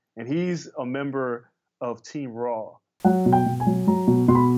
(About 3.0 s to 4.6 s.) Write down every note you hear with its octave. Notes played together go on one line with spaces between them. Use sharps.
F#3 F#5
B2
G5
B2
G#5
F#3
F#3 A#5
B2
B2 C6
B5